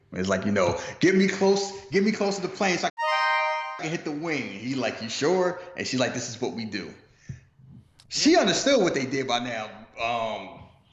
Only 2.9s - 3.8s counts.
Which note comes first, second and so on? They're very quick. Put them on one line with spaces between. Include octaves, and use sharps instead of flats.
A#5 D#5 C6 G5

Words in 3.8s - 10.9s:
can hit the wing. He like, you sure? And she's like, this is what we do. She understood what they did by now. Um,